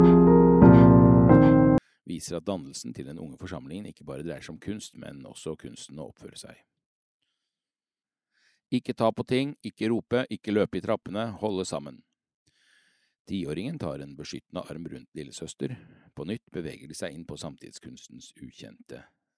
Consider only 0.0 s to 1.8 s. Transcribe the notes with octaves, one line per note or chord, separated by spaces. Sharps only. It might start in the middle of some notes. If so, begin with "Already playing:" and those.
Already playing: C2 C3 F3 G#4
A#4
C2 A#2 F3
D#3 C4 C5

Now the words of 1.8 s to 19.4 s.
viser at dannelsen til den unge forsamlingen ikke bare dreier seg om kunst, men også kunsten å oppføre seg. Ikke ta på ting, ikke rope, ikke løpe i trappene, holde sammen. Tiåringen tar en beskyttende arm rundt lillesøster, på nytt beveger de seg inn på samtidskunstens ukjente